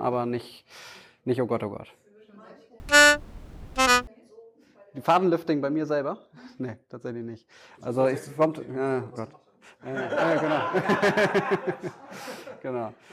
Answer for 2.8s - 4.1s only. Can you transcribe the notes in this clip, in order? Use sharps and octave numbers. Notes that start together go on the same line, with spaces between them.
D4
C4
B3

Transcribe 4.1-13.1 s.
Die Fadenlifting bei mir selber? Nee, tatsächlich nicht. Also ich kommt, ja, oh Gott. Ja, genau. genau.